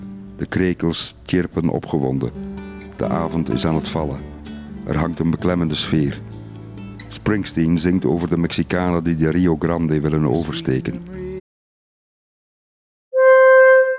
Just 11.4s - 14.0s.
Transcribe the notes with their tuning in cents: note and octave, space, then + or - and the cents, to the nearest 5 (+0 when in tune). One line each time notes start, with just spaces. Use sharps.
C5 +0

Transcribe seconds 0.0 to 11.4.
De krekels chirpen opgewonden. De avond is aan het vallen. Er hangt een beklemmende sfeer. Springsteen zingt over de Mexicanen die de Rio Grande willen oversteken.